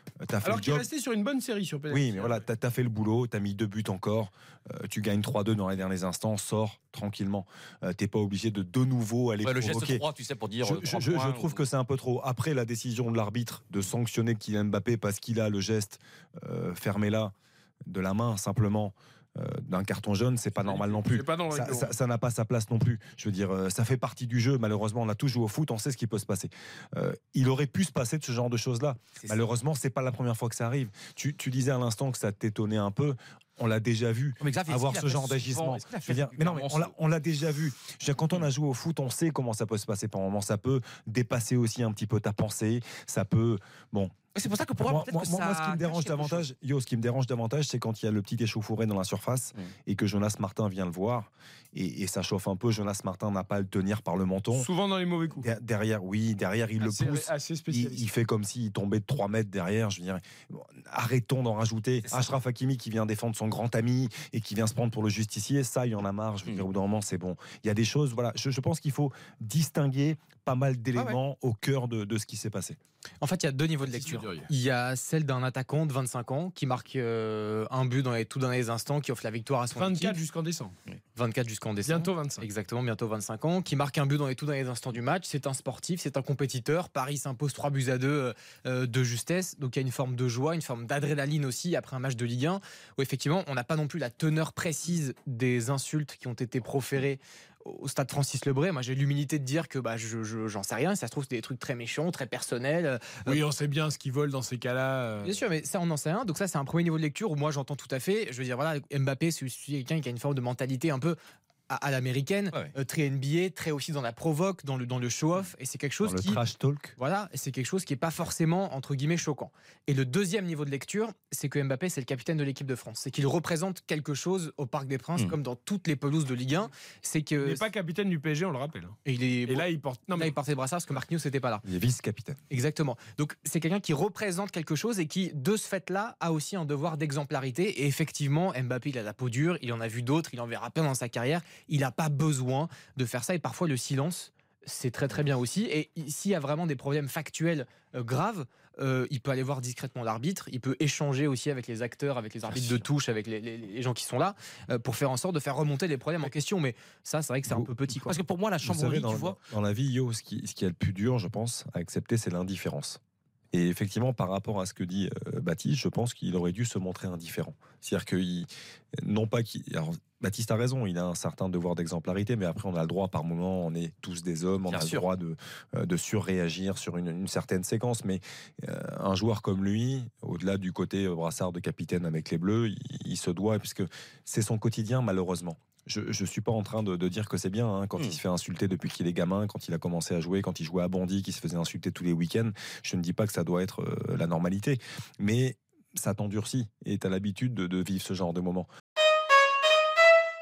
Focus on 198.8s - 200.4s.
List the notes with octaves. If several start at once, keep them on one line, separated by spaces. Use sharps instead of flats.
D#5
C#5
D#5
E5